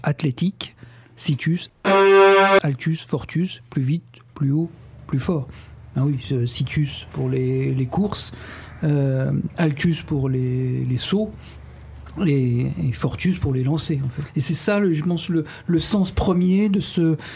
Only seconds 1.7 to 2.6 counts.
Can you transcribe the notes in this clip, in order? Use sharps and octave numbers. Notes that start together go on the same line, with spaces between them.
G3